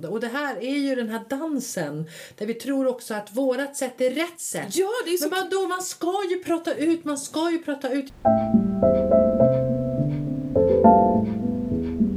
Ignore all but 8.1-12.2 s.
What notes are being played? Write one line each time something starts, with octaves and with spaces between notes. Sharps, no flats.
A2 E5 G5
G3
E2 C5 E5
A3 C5 E5
C3 C5 E5
B3
D3
C4
F2 A4 C5
G4 B4
G3 F5 A5
A2
B3
E2
G3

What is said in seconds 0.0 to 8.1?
Och det här är ju den här dansen där vi tror också att vårat sätt är rätt sätt. Ja, det är så... Men man, då, man ska ju prata ut, man ska ju prata ut.